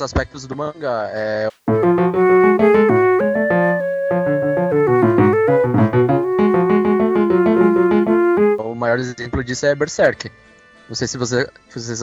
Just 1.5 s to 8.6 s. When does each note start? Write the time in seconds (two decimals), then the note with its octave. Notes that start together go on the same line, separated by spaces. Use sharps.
1.68 A2 A4
1.83 F3 F4
1.98 F3 F#4
2.14 F#3 F#4
2.29 F#3
2.43 G#3
2.59 A3 G#4
2.74 G#3 A4
2.89 A2 F#4
3.20 G#3 C#5
3.35 A3 D5
3.50 F3
3.81 C#5
4.11 F3
4.26 D3
4.42 D3
4.57 F3
4.72 D3 A4
4.87 B2 F#4
5.02 A2 F4
5.18 G#2 F#4
5.33 A4
5.48 C#3 B4
5.64 B2
5.74 G#2
5.78 A2
5.93 B2 F#4
6.09 C#3 F4
6.24 F#4
6.39 G#3
6.54 F3
6.70 G#3
6.85 G#3
7.00 A3
7.15 G#3 F4
7.30 F#3
7.46 A3
7.56 F#3
7.61 G#3
7.76 F#3
7.91 G#3
8.07 A3 F4
8.37 G#3 G#4